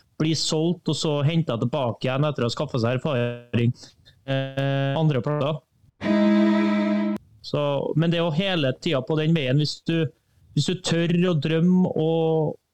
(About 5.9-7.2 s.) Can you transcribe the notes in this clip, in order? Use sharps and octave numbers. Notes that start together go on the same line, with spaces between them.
G#3 D#4 E4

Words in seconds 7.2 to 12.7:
Så, men det er jo hele tida på den veien, hvis du, hvis du tør å drømme og,